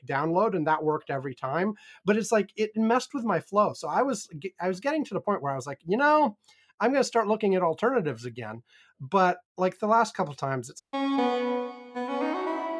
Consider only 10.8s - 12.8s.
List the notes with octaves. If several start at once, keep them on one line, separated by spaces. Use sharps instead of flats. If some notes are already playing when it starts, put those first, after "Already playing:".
C#4
B3
B3
C#4
D#4
F#4
E4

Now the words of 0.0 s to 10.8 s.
download and that worked every time. But it's like, it messed with my flow. So I was, I was getting to the point where I was like, you know, I'm going to start looking at alternatives again. But like the last couple times, it's